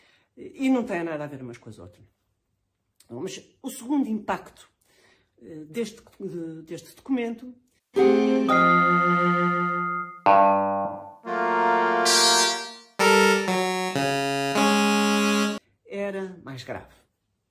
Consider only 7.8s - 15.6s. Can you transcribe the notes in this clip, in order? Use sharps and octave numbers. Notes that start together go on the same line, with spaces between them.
A3 C4 G4 G#4 F#5
F3 D#5 G5 D#6 F6 C7
G2
F#3 A3 A#3 F4
G4
G3 A4 A#4
F#3
C#3
G#3 C#4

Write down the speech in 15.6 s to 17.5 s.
era mais grave.